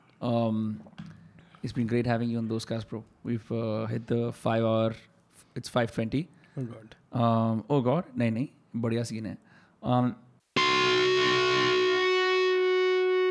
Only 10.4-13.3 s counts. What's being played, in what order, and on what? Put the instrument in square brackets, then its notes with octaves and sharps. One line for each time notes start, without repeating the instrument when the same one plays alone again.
[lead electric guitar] F#4 C6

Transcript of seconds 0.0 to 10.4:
um, it's been great having you on those cast, bro. We've uh, hit the five hour. It's five twenty. Oh God. Um, oh God, nahi nahi, बढ़िया scene है. Um,